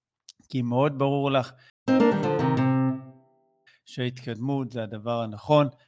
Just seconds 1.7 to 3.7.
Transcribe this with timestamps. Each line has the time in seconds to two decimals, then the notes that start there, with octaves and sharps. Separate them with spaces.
1.88 C4 D#4
2.00 A#3 D4
2.11 D#3 G3
2.23 D3 F3
2.39 C3 D#3
2.57 C3